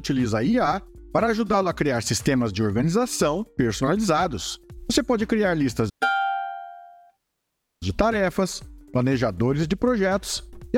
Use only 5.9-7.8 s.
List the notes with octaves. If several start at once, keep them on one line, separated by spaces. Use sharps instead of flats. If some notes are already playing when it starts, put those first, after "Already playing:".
F5 G5